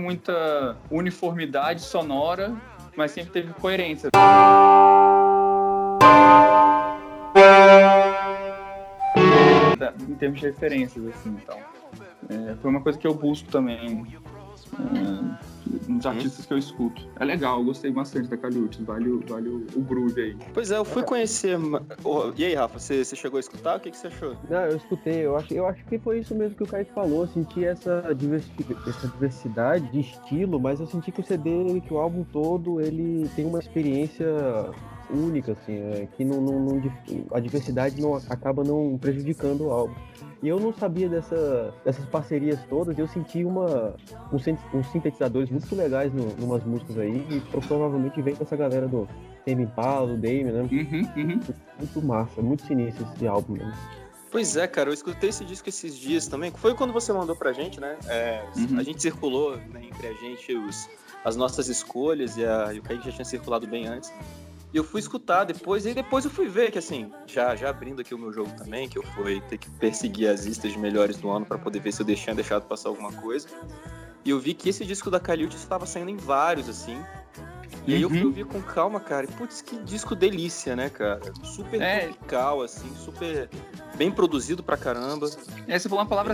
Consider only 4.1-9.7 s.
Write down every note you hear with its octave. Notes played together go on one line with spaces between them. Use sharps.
G3 D4
D4 C5 D#5
G3
G5
D#3 F#3 F#4 A4
F#2 D3 E4 F4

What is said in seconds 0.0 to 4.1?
muita uniformidade sonora, mas sempre teve coerência